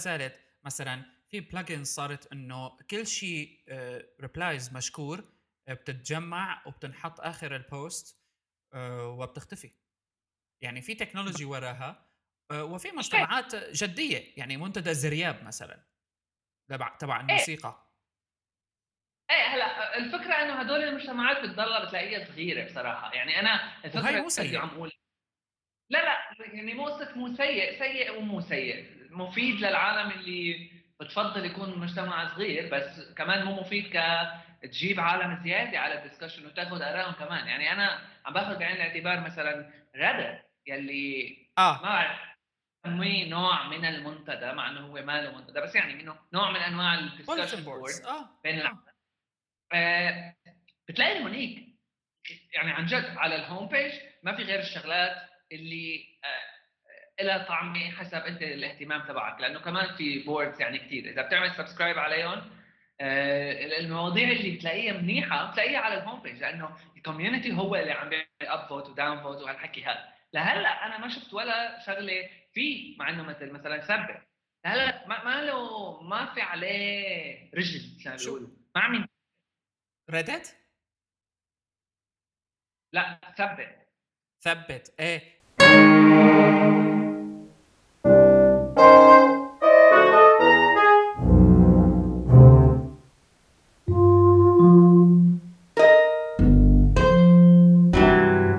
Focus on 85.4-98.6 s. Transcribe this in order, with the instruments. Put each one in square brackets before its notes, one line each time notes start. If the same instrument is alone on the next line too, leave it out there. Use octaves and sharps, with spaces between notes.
[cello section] D#3 G#3 [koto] C#5
[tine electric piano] C2 C3 [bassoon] D4
[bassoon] D#3 [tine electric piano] C#4 [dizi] C5
[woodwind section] E4 C5 D5 D#5
D3 F3 A3 F#4
A4 D#5
E2 A#5
G#4
[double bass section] B1 F2
D2 C3
[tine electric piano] G2 [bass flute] F4
[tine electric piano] F3
[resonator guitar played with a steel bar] A#4 D#5
[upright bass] G1
[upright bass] F3 [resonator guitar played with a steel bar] C5
[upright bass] G2 D4 [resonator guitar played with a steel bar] C3 E3 F#3